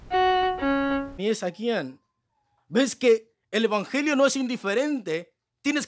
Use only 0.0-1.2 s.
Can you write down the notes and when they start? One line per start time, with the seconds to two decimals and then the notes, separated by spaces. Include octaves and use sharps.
0.12 F#4
0.59 C#4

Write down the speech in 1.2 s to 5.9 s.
y es a quién. ¿Ves que el Evangelio no es indiferente? Tienes